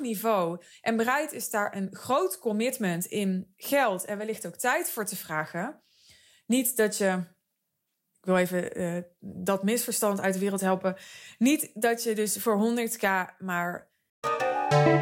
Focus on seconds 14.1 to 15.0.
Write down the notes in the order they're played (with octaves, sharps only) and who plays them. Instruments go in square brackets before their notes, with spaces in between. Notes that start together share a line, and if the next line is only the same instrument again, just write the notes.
[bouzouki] A#3 D4 D#4 [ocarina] D#6
[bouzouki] D4 F#4 G5 [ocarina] C5
[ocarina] G#5
[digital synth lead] D3 [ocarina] D5
[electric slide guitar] E4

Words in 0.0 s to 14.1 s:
niveau en bereid is daar een groot commitment in geld en wellicht ook tijd voor te vragen. Niet dat je, ik wil even uh, dat misverstand uit de wereld helpen. Niet dat je dus voor 100k maar